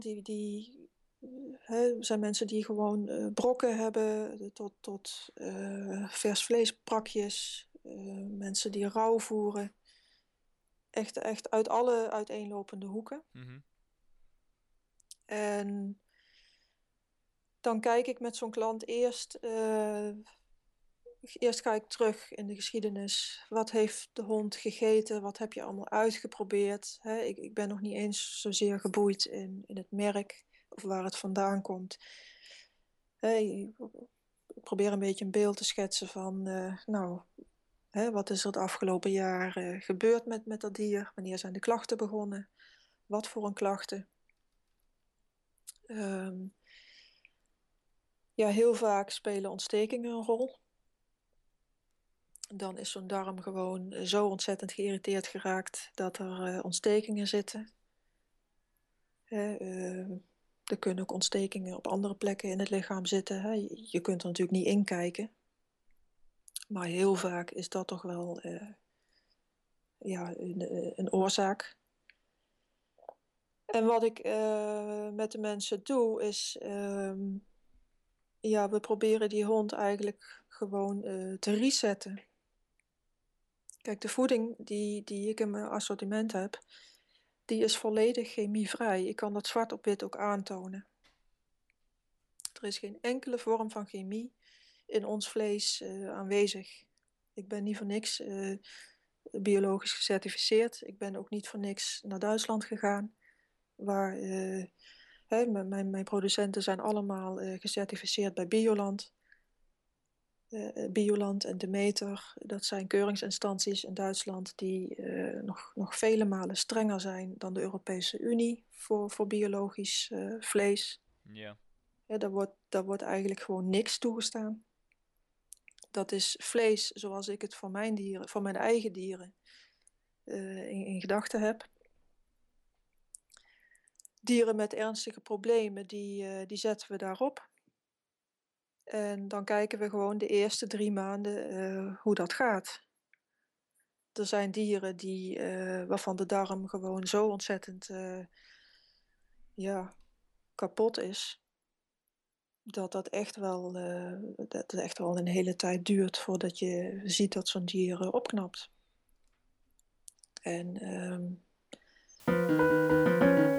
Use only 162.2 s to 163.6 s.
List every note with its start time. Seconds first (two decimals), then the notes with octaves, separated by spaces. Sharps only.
162.27 F3 B4
162.49 D#3
162.59 B4
162.70 D#3
162.89 D#3 B4
163.06 F3
163.21 F3 C#4
163.37 D#3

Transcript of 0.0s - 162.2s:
Die, die hè, zijn mensen die gewoon uh, brokken hebben, tot, tot uh, vers vleesprakjes. Uh, mensen die rouw voeren. Echt, echt uit alle uiteenlopende hoeken. Mm-hmm. En dan kijk ik met zo'n klant eerst Eerst ga ik terug in de geschiedenis. Wat heeft de hond gegeten? Wat heb je allemaal uitgeprobeerd? ik, ik, ben nog niet eens zozeer geboeid in, in het merk of waar het vandaan komt. ik probeer een beetje een beeld te schetsen van, uh, nou, wat is er het afgelopen jaar uh, gebeurd met, met dat dier? Wanneer zijn de klachten begonnen? Wat voor een klachten? Ehm, ja, heel vaak spelen ontstekingen een rol dan is zo'n darm gewoon zo ontzettend geïrriteerd geraakt dat er uh, ontstekingen zitten. Uh, er kunnen ook ontstekingen op andere plekken in het lichaam zitten. Hè. Je kunt er natuurlijk niet in kijken. Maar heel vaak is dat toch wel uh, ja, een, een, oorzaak. En wat ik met de mensen doe, is ehm, ja, we proberen die hond eigenlijk gewoon te resetten. Kijk, de voeding die, die ik in mijn assortiment heb, die is volledig chemievrij. Ik kan dat zwart op wit ook aantonen. Er is geen enkele vorm van chemie in ons vlees uh, aanwezig. Ik ben niet voor niks uh, biologisch gecertificeerd. Ik ben ook niet voor niks naar Duitsland gegaan, waar hè, mijn, mijn producenten zijn allemaal gecertificeerd bij Bioland. Uh, Bioland en Demeter, dat zijn keuringsinstanties in Duitsland die uh, nog, nog vele malen strenger zijn dan de Europese Unie voor, voor biologisch uh, vlees. Ja. ja daar, wordt, daar wordt eigenlijk gewoon niks toegestaan. Dat is vlees zoals ik het voor mijn dieren, voor mijn eigen dieren in, in gedachten heb. Dieren met ernstige problemen, die, die zetten we daarop. En dan kijken we gewoon de eerste drie maanden uh, hoe dat gaat. Er zijn dieren die, uh, waarvan de darm gewoon zo ontzettend uh, ja, kapot is. Dat dat echt wel, dat het echt wel een hele tijd duurt voordat je ziet dat zo'n dier opknapt. En um,